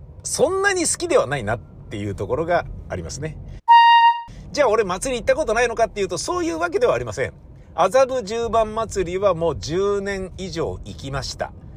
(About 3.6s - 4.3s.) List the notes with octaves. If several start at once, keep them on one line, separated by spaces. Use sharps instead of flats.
A#5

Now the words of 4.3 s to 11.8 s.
じゃあ俺祭り行ったことないのかっていうと、そういうわけではありません。麻布十番祭りはもう10年以上行きました。